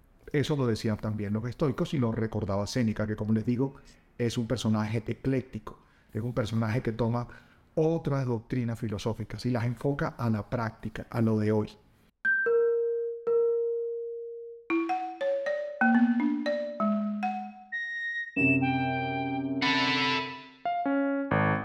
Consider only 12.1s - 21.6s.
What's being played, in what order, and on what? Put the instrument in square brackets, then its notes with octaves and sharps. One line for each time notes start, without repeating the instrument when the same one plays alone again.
[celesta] G6
A#4
A#4
[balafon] E4
F#5
C#5
D5
A#3
B3
D4
D5
G#3
F#5
[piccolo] A#6
[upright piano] F#2 C3 [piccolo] E7
[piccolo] G5
[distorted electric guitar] A4 F#5 [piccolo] B5
[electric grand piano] F5
C#4
G#1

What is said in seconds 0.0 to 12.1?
Eso lo decían también los estoicos y lo recordaba Séneca, que como les digo, es un personaje ecléctico. Es un personaje que toma otras doctrinas filosóficas y las enfoca a la práctica, a lo de hoy.